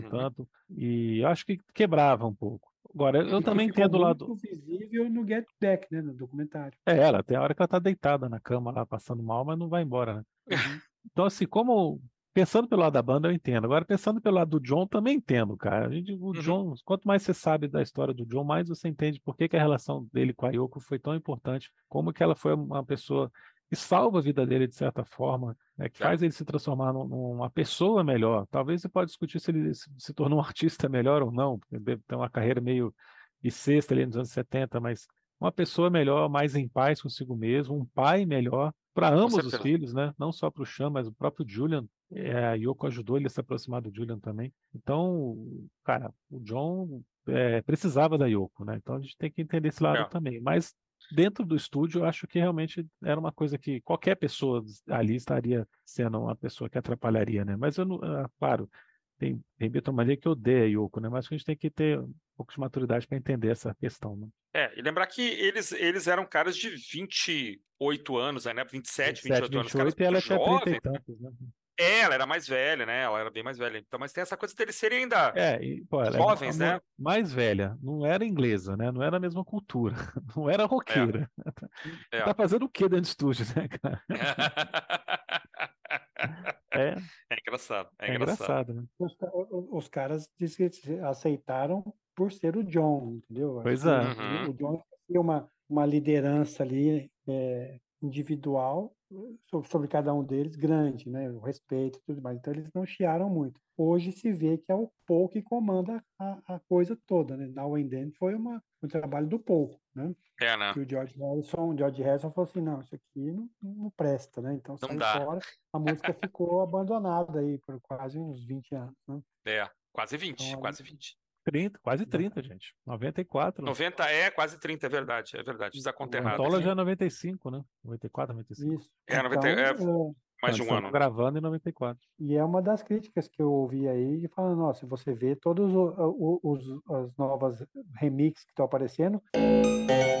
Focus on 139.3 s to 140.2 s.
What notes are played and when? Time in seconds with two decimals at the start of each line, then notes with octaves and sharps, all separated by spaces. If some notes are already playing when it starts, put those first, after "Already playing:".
139.34 A1
139.64 D#6
139.89 C3
140.01 F#5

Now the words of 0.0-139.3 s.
uhum. tanto. E eu acho que quebrava um pouco. Agora, eu também entendo o lado. visível no Get Back, né? No documentário. É, ela tem a hora que ela tá deitada na cama lá, passando mal, mas não vai embora, né? Uhum. Então, assim, como pensando pelo lado da banda, eu entendo. Agora, pensando pelo lado do John, também entendo, cara. A gente, o Uhum. John, quanto mais você sabe da história do John, mais você entende por que, que a relação dele com a Yoko foi tão importante, como que ela foi uma pessoa que salva a vida dele de certa forma, né, que É. faz ele se transformar num- numa pessoa melhor. Talvez você pode discutir se ele se, se tornou um artista melhor ou não, porque deve ter uma carreira meio de sexta ali nos anos 70, mas uma pessoa melhor, mais em paz consigo mesmo, um pai melhor para ambos os filhos, né? Não só para o Sean, mas o próprio Julian. É, a Yoko ajudou ele a se aproximar do Julian também. Então, cara, o John é, precisava da Yoko, né? Então a gente tem que entender esse lado É. também. Mas dentro do estúdio, eu acho que realmente era uma coisa que qualquer pessoa ali estaria sendo uma pessoa que atrapalharia, né? Mas eu não, ah, claro, tem, tem Betomania que odeia Yoko, né? Mas a gente tem que ter um pouco de maturidade para entender essa questão, né? É, e lembrar que eles, eles eram caras de 28 anos, né? 27, 28 anos, caras 28 e ela muito tinha 30 jovens. e tantos, né? É, ela era mais velha, né? Ela era bem mais velha. Então, mas tem essa coisa deles serem ainda. É, e, pô, ela Jovens, é uma- né? mais velha, não era inglesa, né? Não era a mesma cultura, não era roqueira. É. Tá fazendo o que dentro do estúdio, né, cara? É, É engraçado, é é engraçado. engraçado, né? Os, os caras diz que aceitaram por ser o John, entendeu? Pois é. Uhum. O John tinha uma, uma liderança ali é, individual sobre, cada um deles grande, né? O respeito e tudo mais. Então eles não chiaram muito. Hoje se vê que é o Paul que comanda a, a coisa toda, né? Now and Then foi uma, um trabalho do Paul, né? É, né? Que o George Harrison, o George Harrison falou assim, não, isso aqui não, não presta, né? Então Não sai dá. fora. A música ficou abandonada aí por quase uns 20 anos, né? É, quase 20, Então, quase 20. 30, quase 30, gente. 94. né? 90 é quase 30, é verdade, é verdade. Fiz a conta O errada. Antola aqui. já é 95, né? 94, 95. Isso. É, 90 é- Então, é, Mais de um estamos ano. gravando em 94. E é uma das críticas que eu ouvi aí, falando, nossa, você vê todos os, as novas remixes que estão aparecendo,